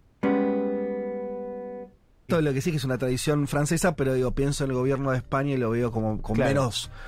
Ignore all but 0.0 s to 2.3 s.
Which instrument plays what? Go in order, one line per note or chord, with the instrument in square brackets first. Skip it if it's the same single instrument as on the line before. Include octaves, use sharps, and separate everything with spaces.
[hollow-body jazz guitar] G3 G#3 B3 C#4